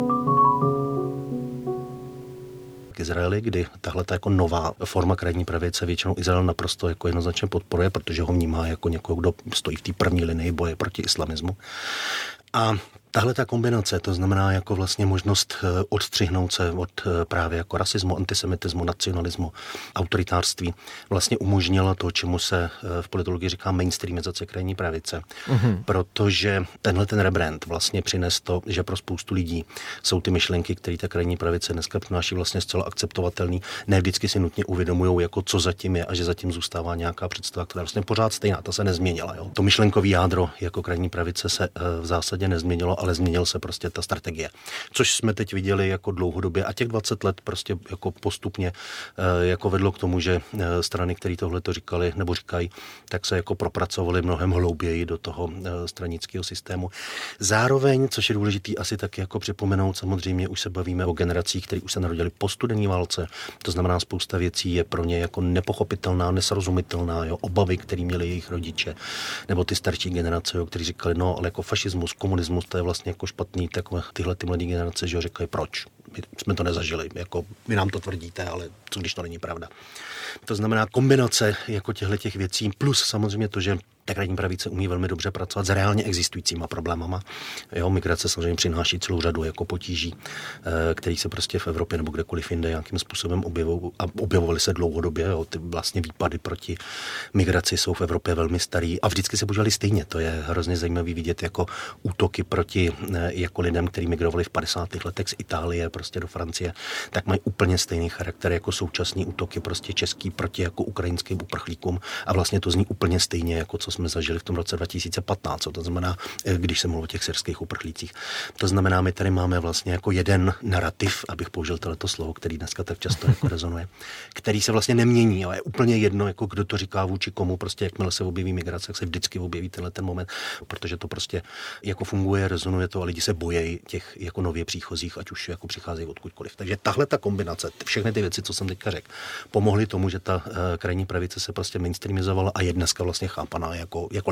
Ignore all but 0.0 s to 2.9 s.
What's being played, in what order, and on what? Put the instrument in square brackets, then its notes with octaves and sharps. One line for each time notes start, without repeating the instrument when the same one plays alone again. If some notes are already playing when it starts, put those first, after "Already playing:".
Already playing: [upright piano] C#3 B3
[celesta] D6
[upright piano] C#3 [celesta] C#6
[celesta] C#6
B5
[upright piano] C#3 [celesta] D6
[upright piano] F#4
B3
F#4